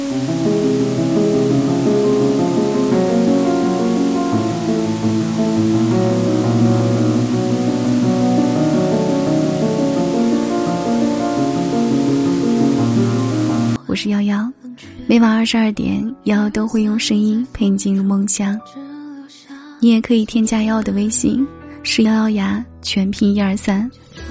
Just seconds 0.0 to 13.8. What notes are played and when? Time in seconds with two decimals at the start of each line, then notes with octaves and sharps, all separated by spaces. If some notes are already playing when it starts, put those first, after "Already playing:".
Already playing: C#4
0.10 C3
0.28 E3
0.45 G#3
0.62 C3
0.80 C3
0.98 E3
1.15 G#3
1.33 C3
1.50 C#3
1.68 F3
1.85 G#3
2.04 C4
2.20 C#3
2.39 F3
2.56 G#3
2.74 C4
2.91 F#3
3.09 A#3
3.27 C#4
3.44 F4
3.62 F#3
3.79 A#3
3.97 C#4
4.15 F4
4.32 A2
4.50 E3
4.68 A3
4.86 A2
5.03 A2
5.21 E3
5.38 A3
5.56 A2
5.74 A#2
5.91 F#3
6.09 B3
6.26 D#4
6.44 A#2
6.61 F#3
6.79 B3
6.97 D#4
7.15 B2
7.32 F#3
7.50 B3
7.67 D4
7.84 B2
8.03 F#3
8.20 B3
8.37 D4
8.55 D#3
8.73 F#3
8.91 A3
9.09 C#4
9.26 D#3
9.44 F#3
9.61 A3
9.78 C#4
9.96 F3
10.13 A#3
10.32 D4
10.50 F4
10.66 F3
10.85 A#3
11.01 D4
11.20 F4
11.37 C#3
11.56 F3
11.72 A#3
11.91 C#3
12.07 C#3
12.25 F3
12.42 A#3
12.60 C#3
12.78 A#2
12.96 G3
13.13 C4
13.31 D#4
13.49 A#2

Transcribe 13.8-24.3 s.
我是幺幺，每晚二十二点，幺幺都会用声音陪你进入梦乡。你也可以添加幺幺的微信，是幺幺牙全拼一二三。